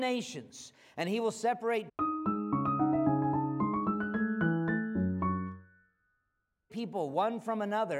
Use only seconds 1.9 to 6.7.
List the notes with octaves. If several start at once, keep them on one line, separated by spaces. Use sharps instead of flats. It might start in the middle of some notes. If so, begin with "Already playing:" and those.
D#4 D#6
G#3 E6
C#3 C#6
D#6
D#4 F#5
E5
C#3 G#5
G#5
D#4 A5
G#3 C6
C#6
G#3 E6
F#6
A3 G#6
E3 F#6
A3 A6
F#2
F#2 C#6